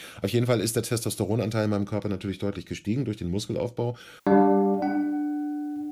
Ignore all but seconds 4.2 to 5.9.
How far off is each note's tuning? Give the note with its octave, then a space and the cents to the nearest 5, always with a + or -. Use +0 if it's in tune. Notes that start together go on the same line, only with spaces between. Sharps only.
G3 +10 D4 +0 F5 +30
D4 +10 F#5 +20